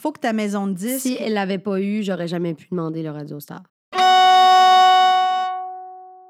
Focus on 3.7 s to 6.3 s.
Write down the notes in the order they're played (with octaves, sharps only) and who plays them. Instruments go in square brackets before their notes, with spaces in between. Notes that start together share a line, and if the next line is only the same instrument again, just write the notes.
[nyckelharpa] F#4 F#5